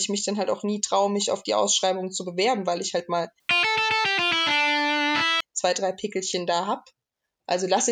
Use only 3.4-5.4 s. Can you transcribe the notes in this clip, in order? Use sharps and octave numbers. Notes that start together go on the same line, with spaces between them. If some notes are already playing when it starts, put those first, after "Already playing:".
F4
A4
A4
A4
G4
F4
E4
D4
E4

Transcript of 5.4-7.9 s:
zwei, drei Pickelchen da hab. Also lasse